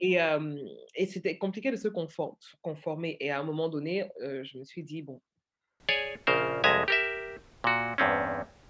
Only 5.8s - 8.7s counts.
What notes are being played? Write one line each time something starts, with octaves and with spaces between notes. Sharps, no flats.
G#4 C#5 D5 G#5
A#1 C#3 A#4 C5
C2 F2 G#3 E5 G#5 A#5
G4 A#4 E5
A#2 F#4
E2 G2 C4 C#4